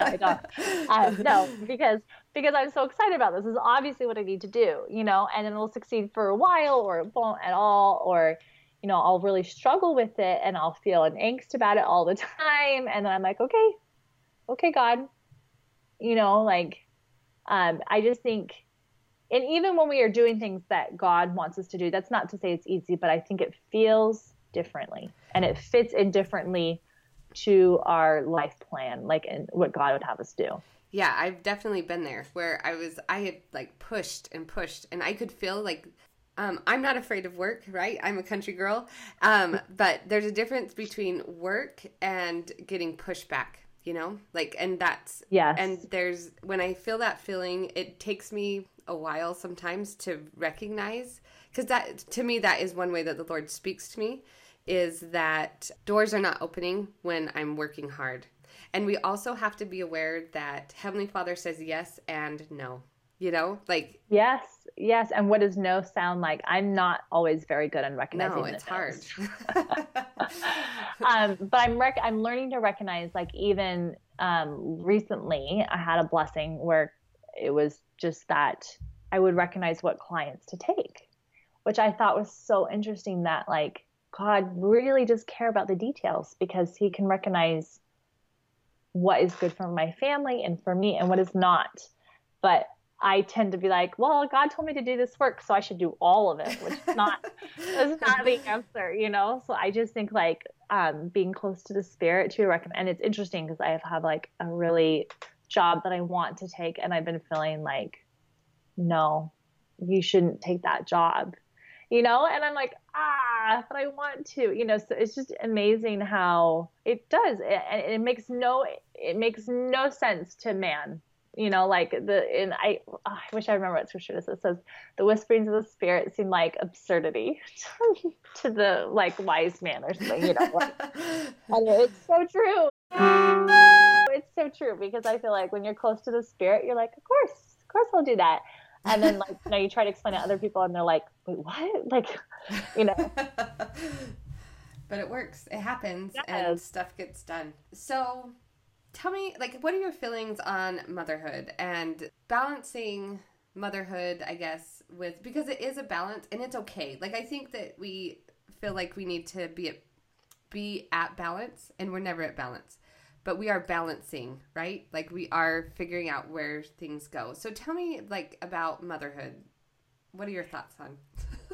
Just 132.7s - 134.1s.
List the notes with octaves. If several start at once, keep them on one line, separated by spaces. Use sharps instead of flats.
G3 F#4
G#5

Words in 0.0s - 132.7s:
No, I don't. Um, no, because because I'm so excited about this. This is obviously what I need to do, you know, and then it'll succeed for a while or it won't at all, or you know, I'll really struggle with it and I'll feel an angst about it all the time. And then I'm like, okay, okay, God, you know, like um, I just think and even when we are doing things that God wants us to do, that's not to say it's easy, but I think it feels differently and it fits in differently to our life plan, like in what God would have us do. Yeah, I've definitely been there where I was, I had like pushed and pushed, and I could feel like um, I'm not afraid of work, right? I'm a country girl. Um, but there's a difference between work and getting pushback, you know? Like, and that's, yeah And there's, when I feel that feeling, it takes me a while sometimes to recognize, because that, to me, that is one way that the Lord speaks to me is that doors are not opening when I'm working hard. And we also have to be aware that Heavenly Father says yes and no. You know, like yes, yes. And what does no sound like? I'm not always very good on recognizing. No, it's hard. um, but I'm rec- I'm learning to recognize. Like even um, recently, I had a blessing where it was just that I would recognize what clients to take, which I thought was so interesting. That like God really does care about the details because he can recognize what is good for my family and for me and what is not. But I tend to be like, well, God told me to do this work, so I should do all of it, which is not is not the answer, you know. So I just think like um, being close to the spirit to recommend. And it's interesting because I have, have like a really job that I want to take, and I've been feeling like, no, you shouldn't take that job you know and i'm like ah but i want to you know so it's just amazing how it does it, it makes no it makes no sense to man you know like the and i oh, i wish i remember what scripture this is. it says the whisperings of the spirit seem like absurdity to the like wise man or something you know like, and it's so true.